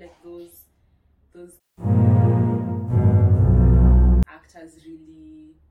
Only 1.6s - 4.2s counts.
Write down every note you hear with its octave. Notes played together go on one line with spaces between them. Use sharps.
G2 A#2 F3 G#3 A#3
G#1 F#2 B2
B1 F3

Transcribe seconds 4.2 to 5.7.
actors really